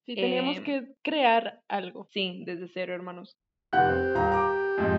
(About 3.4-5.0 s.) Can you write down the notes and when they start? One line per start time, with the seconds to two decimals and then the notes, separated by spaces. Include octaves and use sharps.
3.73 F1 G4 F#5 F#6
3.89 C4
4.15 D#1 F4 A#5
4.32 A#5 D6
4.78 F2 G#2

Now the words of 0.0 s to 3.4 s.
Sí, teníamos Eh, que crear algo. Sí, desde cero, hermanos.